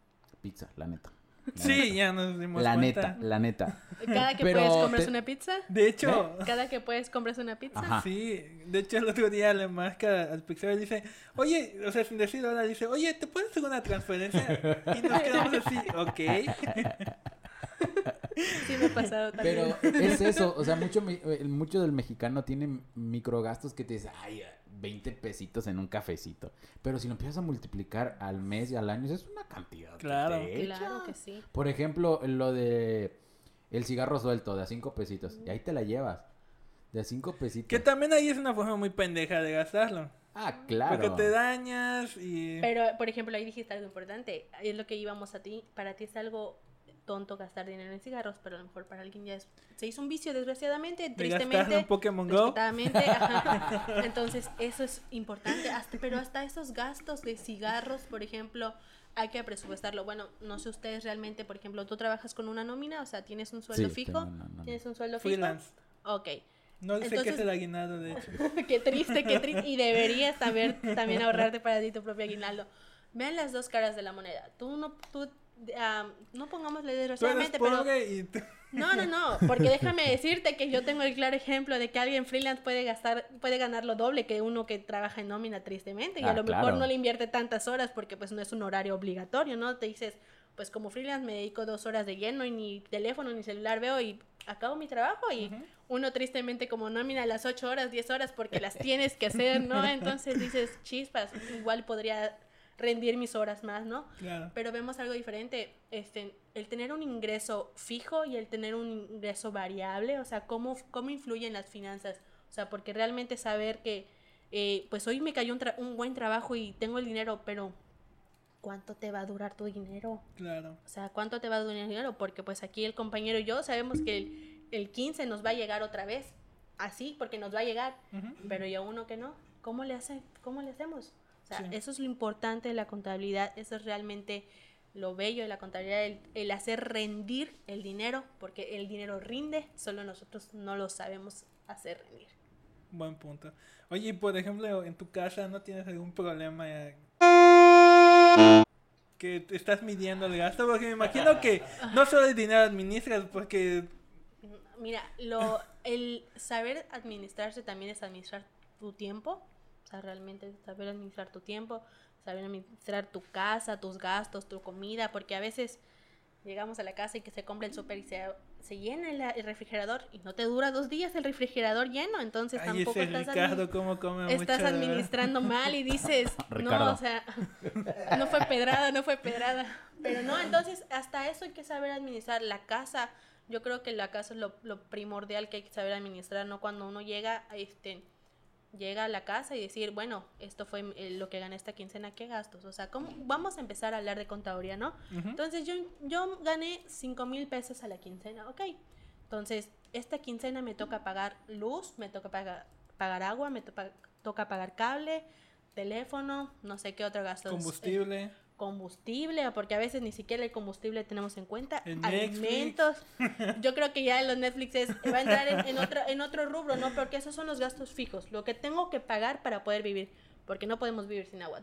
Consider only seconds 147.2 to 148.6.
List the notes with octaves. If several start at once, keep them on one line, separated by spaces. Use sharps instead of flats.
F4
A2